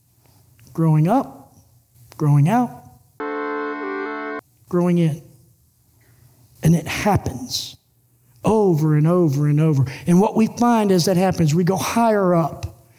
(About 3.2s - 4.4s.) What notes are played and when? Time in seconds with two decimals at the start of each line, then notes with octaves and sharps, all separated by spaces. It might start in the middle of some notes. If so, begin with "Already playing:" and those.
Already playing: A3 D4 F#4 A4 C5
3.80 A4
3.83 G4
4.06 A4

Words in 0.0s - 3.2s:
Growing up, growing out,